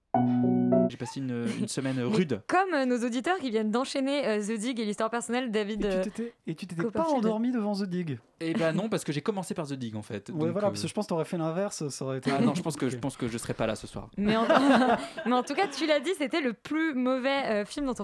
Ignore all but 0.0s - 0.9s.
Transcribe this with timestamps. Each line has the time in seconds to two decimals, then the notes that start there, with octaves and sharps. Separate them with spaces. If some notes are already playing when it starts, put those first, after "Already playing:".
0.14 B2 F#5
0.43 F#3
0.72 F#3 E5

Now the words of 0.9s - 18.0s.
J'ai passé une, une semaine mais rude. Comme euh, nos auditeurs qui viennent d'enchaîner euh, The Dig et l'histoire personnelle de David. Et tu t'étais pas endormi devant The Dig Et ben non, parce que j'ai commencé par The Dig en fait. Ouais, Donc, voilà, euh, parce que je pense que t'aurais fait l'inverse, ça aurait été. Ah non, je pense que je pense que je serai pas là ce soir. Mais en... mais en tout cas, tu l'as dit, c'était le plus mauvais euh, film dont on